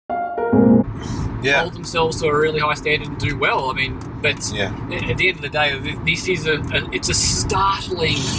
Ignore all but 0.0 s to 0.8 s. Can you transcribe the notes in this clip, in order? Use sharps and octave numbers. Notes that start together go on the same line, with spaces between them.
F5
A#4
C2 A#2 G#3 C4 G#4